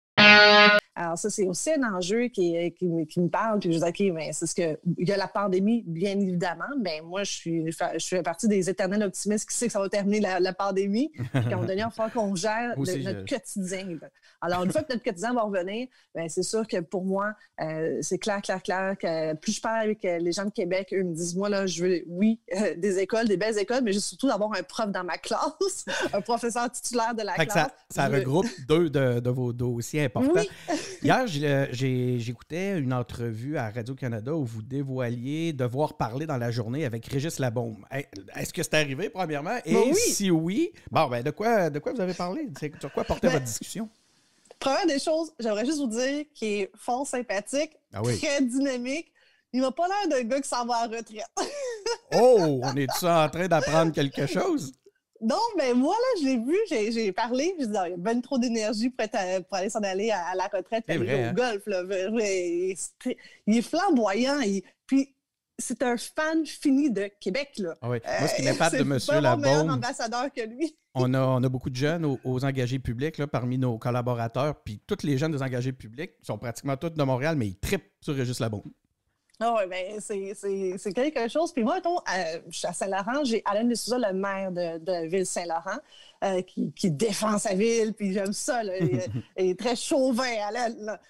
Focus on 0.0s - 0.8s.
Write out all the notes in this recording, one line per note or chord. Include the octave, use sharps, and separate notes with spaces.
G#3